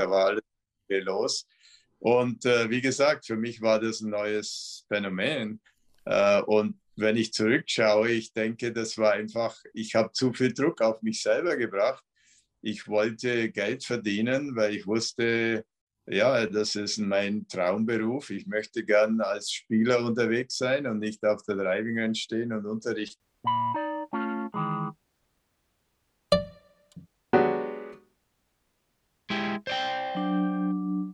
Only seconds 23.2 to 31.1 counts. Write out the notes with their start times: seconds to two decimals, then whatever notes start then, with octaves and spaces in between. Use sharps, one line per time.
23.44 A#2 B5
23.74 D#4 D5
24.13 A3 C#4 F4
24.54 D#3 E3 G#3
26.32 D5
27.33 F#3 G#3 B3 D4 F#4 G4
29.30 G#3 E4 G4
29.67 C5 D5 G5
30.15 F#3 D4